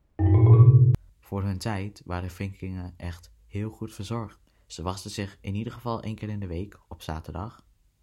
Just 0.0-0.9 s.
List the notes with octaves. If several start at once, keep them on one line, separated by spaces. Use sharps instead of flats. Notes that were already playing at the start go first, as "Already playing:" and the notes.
F#2
G#2
A#2
A#2
C3